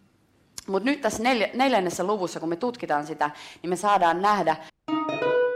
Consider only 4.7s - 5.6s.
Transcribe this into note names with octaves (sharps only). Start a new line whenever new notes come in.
D#4
D#5
B4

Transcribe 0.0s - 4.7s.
Mutta nyt tässä neljännessä luvussa, kun me tutkitaan sitä, niin me saadaan nähdä,